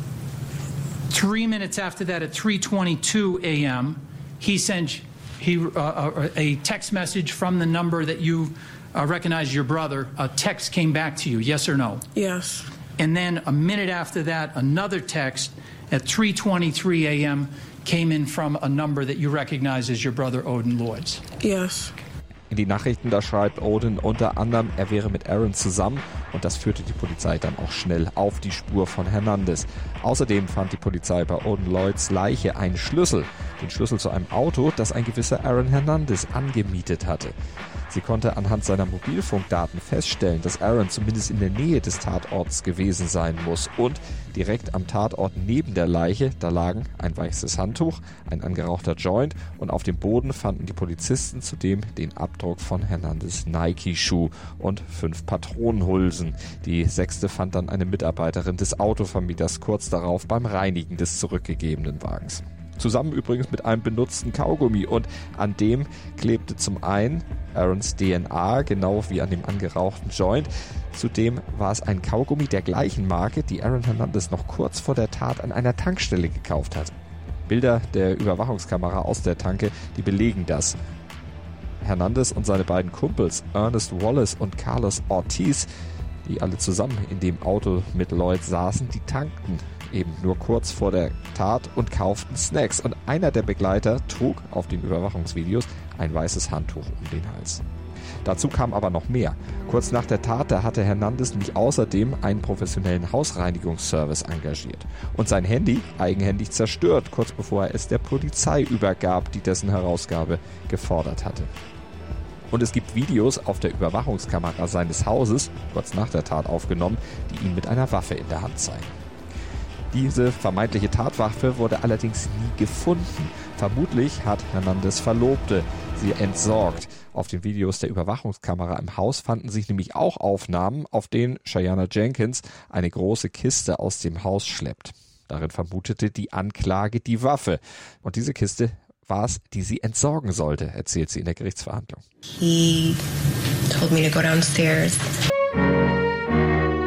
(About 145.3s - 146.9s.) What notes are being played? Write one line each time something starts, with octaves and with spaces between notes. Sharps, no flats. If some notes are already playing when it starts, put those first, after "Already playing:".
Already playing: C#5
D#2 C#3 F#3 A#4
D#2 D#3 A#3 D#4 F#4